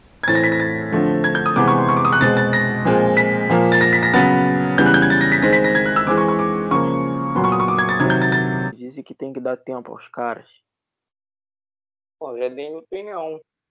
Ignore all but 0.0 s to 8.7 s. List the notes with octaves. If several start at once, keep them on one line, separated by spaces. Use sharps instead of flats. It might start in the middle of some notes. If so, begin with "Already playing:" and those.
G#6
A2 E3 A3 C4 A6
A#6
B6
A#6
A6
D3 F3 A3 C4
G#6
G6
D#6
C3 E3 G#3 B3 D6
C#6
C6
C#6
D6
D#6
F#6
B2 G#3 C4 A6
A6
A#6
A#2 F3 G#3 C4
B6
A#2 F3 A#3
A6
A#6
B6
A#6
C#3 F#3 B3 A6
C#3 E3 G3 B3 G6
F#6
G6
G#6
A6
A#6
B6
D#3 G#3 C4 A#6
B6
A#6
G#6
F#6
E6
E3 G#3 C4 D6
C#6
C#6
D6
C#3 F3 A#3 C#6
A#2 F#3 B3 C6
C#6
D#6
C#6
D6
G#6
A6
C3 D#3 F#3 G#6
G6
A6
A6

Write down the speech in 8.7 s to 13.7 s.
disse que tem que dar tempo aos caras. Bom, já dei minha opinião.